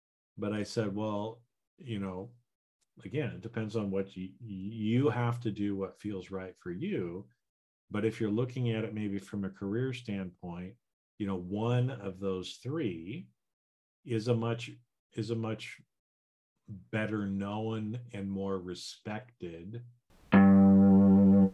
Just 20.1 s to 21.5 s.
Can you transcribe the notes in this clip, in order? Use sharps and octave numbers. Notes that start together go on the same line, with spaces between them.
G2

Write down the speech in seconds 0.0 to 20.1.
but i said well you know again it depends on what you you have to do what feels right for you but if you're looking at it maybe from a career standpoint you know one of those three is a much is a much better known and more respected